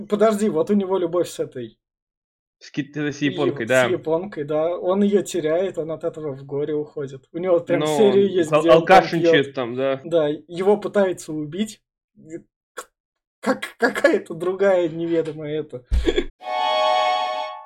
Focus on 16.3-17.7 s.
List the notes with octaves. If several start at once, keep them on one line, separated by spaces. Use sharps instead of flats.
D#5 F#5 G#5 A5 C#6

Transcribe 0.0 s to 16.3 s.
подожди, вот у него любовь с этой. С, кит- с японкой, С да. японкой, да. Он ее теряет, он от этого в горе уходит. У него прям Ну, серия есть, ал- где там алкашничает пьет. там, да. Да, его пытаются убить. Как какая-то другая неведомая это